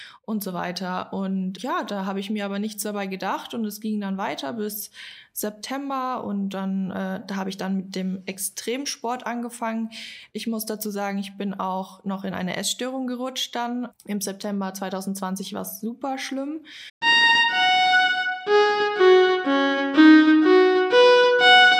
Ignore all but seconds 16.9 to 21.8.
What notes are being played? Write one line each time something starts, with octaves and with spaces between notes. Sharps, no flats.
A#5
F#5
G#4
F#4
C#4
D#4
F#4
B4
F#5